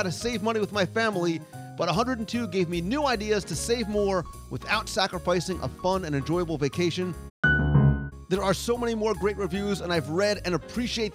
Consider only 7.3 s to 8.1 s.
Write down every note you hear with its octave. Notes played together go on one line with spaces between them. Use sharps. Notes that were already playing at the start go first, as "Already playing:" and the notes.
D2 F#6
D2
C#2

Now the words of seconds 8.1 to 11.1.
There are so many more great reviews, and I've read and appreciate